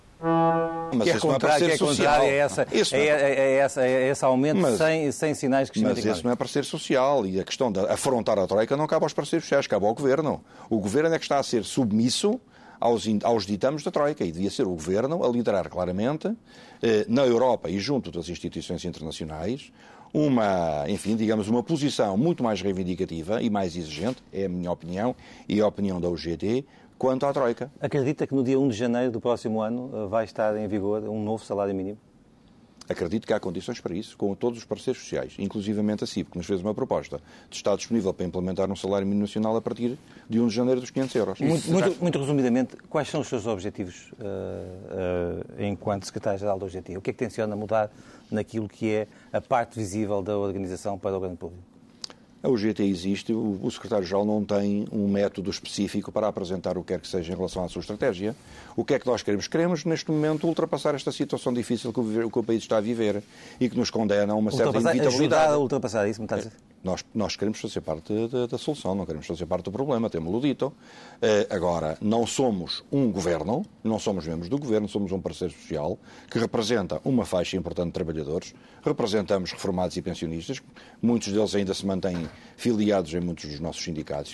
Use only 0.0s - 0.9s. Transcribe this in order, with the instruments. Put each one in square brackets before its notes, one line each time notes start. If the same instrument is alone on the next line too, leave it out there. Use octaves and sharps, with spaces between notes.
[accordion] E3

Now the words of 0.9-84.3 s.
mas que é, contrária, que é contrária a, essa, isso é, é, é, essa, é esse aumento mas, sem, sem sinais crescimento Mas isso não é parceiro social. E a questão de afrontar a Troika não cabe aos parceiros sociais, cabe ao Governo. O Governo é que está a ser submisso aos, aos ditames da Troika e devia ser o Governo a liderar claramente, eh, na Europa e junto das instituições internacionais, uma, enfim, digamos, uma posição muito mais reivindicativa e mais exigente, é a minha opinião e a opinião da UGT, quanto à Troika. Acredita que no dia 1 de janeiro do próximo ano eh, vai estar em vigor um novo salário mínimo? Acredito que há condições para isso, com todos os parceiros sociais, inclusivamente a CIP, que nos fez uma proposta de estar disponível para implementar um salário mínimo nacional a partir de 1 de janeiro dos 500 euros. Muito, muito, muito resumidamente, quais são os seus objetivos uh, uh, enquanto secretário-geral do OGT? O que é que tenciona mudar naquilo que é a parte visível da organização para o grande público? A UGT existe, o, o secretário-geral não tem um método específico para apresentar o que quer que seja em relação à sua estratégia. O que é que nós queremos? Queremos, neste momento, ultrapassar esta situação difícil que o, que o país está a viver e que nos condena a uma certa inevitabilidade. Ajudar a ultrapassar isso, me está a dizer? Nós, nós queremos fazer parte da, da, solução, não queremos fazer parte do problema, temos-lo dito. Uh, agora, não somos um governo, não somos membros do governo, somos um parceiro social que representa uma faixa importante de trabalhadores, representamos reformados e pensionistas, muitos deles ainda se mantêm filiados em muitos dos nossos sindicatos.